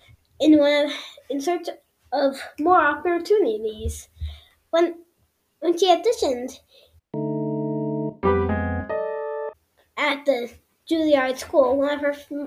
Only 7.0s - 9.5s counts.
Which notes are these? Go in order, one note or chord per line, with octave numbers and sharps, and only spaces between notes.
D3 A3 D#4
F2 G3 B3 C4 G4 B4
G#3
A4 D5 D#5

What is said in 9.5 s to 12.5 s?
at the Juilliard School, one of her